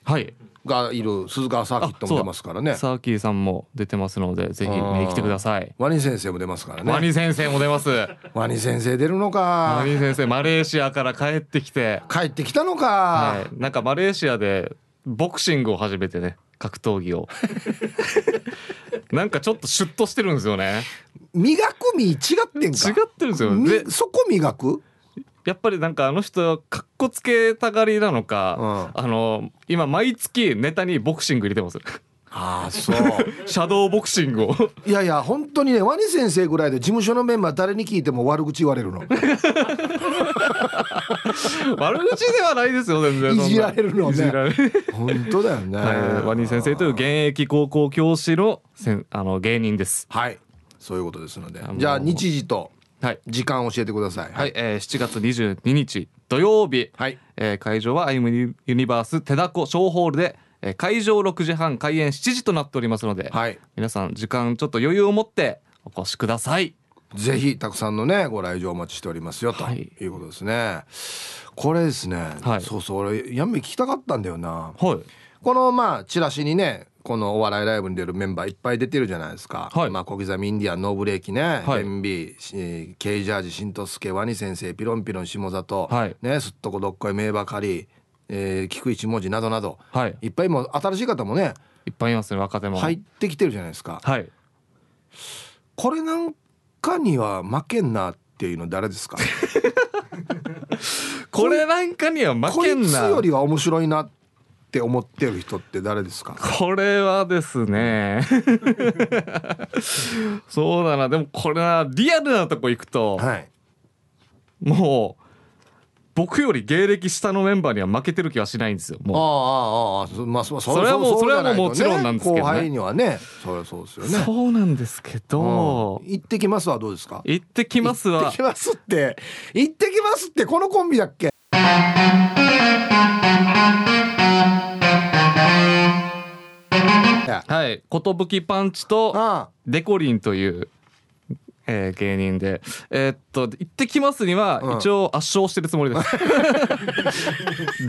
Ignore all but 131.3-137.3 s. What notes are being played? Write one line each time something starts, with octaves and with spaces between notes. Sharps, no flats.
F#3
F3
F#3
C#4
C4
A#3
G#3
F#3
G#3
A#3
F#3
F3
D#3
D#3
F3
F#3
G#3
A#3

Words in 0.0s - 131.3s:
はい。がいる鈴川サーキットも出ますからね。サーキーさんも出てますのでぜひ見に来てください。ワニ先生も出ますからね。ワニ先生も出ます。ワニ先生出るのか。ワニ先生マレーシアから帰ってきて。帰ってきたのか、はい、なんかマレーシアでボクシングを始めてね。格闘技を。なんかちょっとシュッとしてるんですよね。磨く身違ってんか。違ってるんですよでそこ磨く？やっぱりなんかあの人かっこつけたがりなのか、うん、あの今毎月ネタにボクシング入れてます。ああそう。シャドーボクシングを。いやいや本当にねワニ先生ぐらいで事務所のメンバー誰に聞いても悪口言われるの。悪口ではないですよ全然いじられるのね。本当だよね、はい、ワニ先生という現役高校教師のせんあの芸人です。はい。そういうことですので。じゃあ日時とはい、時間教えてください。はい、えー、7月22日土曜日、はい。えー、会場はアイムユニバース手だこ小ホールで、えー、会場6時半開演7時となっておりますので、はい、皆さん時間ちょっと余裕を持ってお越しください。ぜひたくさんのねご来場お待ちしておりますよとい。うことですね。これですね、はい、そうそう俺やんめ聞きたかったんだよな。はい、このまあチラシにねこのお笑いライブに出るメンバーいっぱい出てるじゃないですか、はい、まあ小刻みインディアンノーブレーキね、はい、ンビーケイジャージしんとすけワニ先生ピロンピロン下里、はい、ねすっとこどっこい名ばかり、えー、菊一文字などなど、はい、いっぱいもう新しい方もねいっぱいいますね若手も。入ってきてるじゃないですか、はい、これなんかには負けんなっていうの誰ですか？これなんかには負けんな。こいつよりは面白いなってって思ってる人って誰ですか？これはですね。そうだな。でもこれはリアルなとこ行くと、はい、もう僕より芸歴下のメンバーには負けてる気はしないんですよ。もうああああまあそそれはもうそれはもうもちろんなんですけど、ね、後輩にはねそりゃそうですよね。そうなんですけど、行ってきますはどうですか？行ってきますは。行ってきますって行ってきますってこのコンビだっけ？